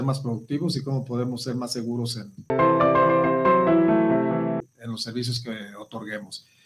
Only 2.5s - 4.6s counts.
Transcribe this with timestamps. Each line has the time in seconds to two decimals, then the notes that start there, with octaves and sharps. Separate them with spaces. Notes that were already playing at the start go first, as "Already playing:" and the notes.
Already playing: C3 A4 A5
2.59 E3 C5 C6
2.80 C3 D5 D6
2.95 C5 C6
3.02 E3
3.09 C5 C6
3.24 C3 C5 C6
3.45 F#3 C5 C6
3.66 E3 E4 E5
3.88 A3
4.09 C3
4.31 E3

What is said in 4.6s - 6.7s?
en los servicios que otorguemos.